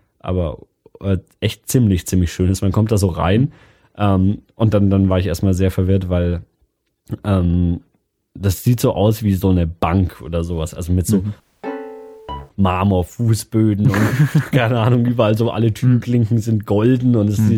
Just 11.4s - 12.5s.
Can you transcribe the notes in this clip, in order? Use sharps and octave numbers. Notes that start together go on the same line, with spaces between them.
C4 C#4 A4 B4
C#2 B5